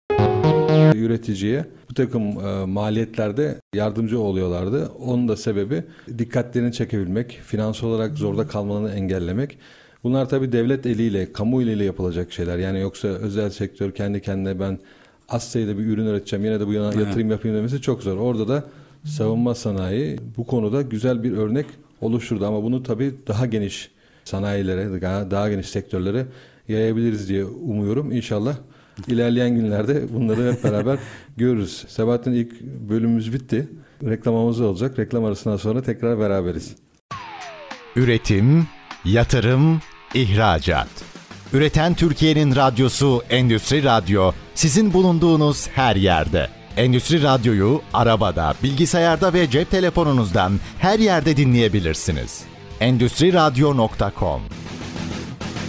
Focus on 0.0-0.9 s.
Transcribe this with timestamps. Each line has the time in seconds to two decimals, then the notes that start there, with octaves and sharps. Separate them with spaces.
0.10 G#4
0.18 G#2 F#4
0.43 D#3 A#4
0.68 D#3